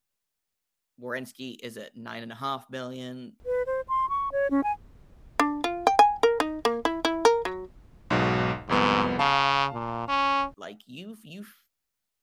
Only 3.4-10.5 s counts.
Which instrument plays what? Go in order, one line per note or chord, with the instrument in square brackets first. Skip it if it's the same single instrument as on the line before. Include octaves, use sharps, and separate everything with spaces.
[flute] B4
C5
C6
C#6
C#5
C#4
G#5
[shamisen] D4
F4
G5
G#5
A#4
D#4
A#3
E4
E4
A#4
F#3
[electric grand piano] B1 G#2 B2
[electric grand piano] C2 F2 B3 [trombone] G#2
[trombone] C#3 [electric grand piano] F5 A5
[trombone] A#2
C#4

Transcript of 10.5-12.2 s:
Like you've you've